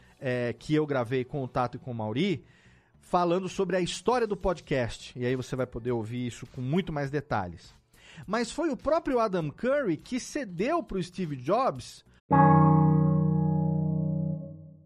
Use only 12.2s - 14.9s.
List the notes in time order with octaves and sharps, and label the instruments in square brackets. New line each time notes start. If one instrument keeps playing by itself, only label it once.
[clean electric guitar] F#2 D#3 C#4